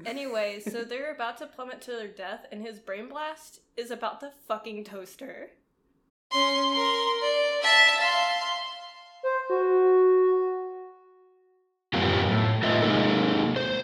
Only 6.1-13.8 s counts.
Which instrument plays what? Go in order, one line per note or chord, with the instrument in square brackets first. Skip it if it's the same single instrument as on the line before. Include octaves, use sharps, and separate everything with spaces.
[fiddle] C#4 C6
A#4 C6
D5
E5 A5
F5 C6
[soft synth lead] C5
F#4
[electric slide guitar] F#2 A2 B3 F4 G4
A2
A3 F4 B4 D#5 E5
G#3 A#3 D#4 A4
C5